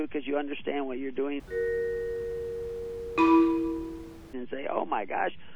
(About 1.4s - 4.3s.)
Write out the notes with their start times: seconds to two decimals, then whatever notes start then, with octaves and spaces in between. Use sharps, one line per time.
1.48 F#4 A#4
3.18 E4 B5